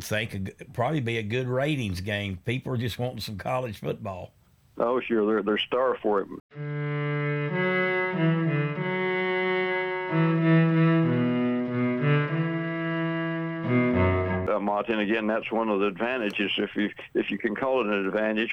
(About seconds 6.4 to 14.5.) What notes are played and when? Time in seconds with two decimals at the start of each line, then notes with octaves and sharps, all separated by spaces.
6.56 D3
7.53 F#3
8.17 E3
8.48 D3
8.82 F#3
10.10 E3
10.42 E3
10.74 E3
11.07 B2
11.71 B2
12.03 D3
12.35 E3
13.64 B2
13.96 F#2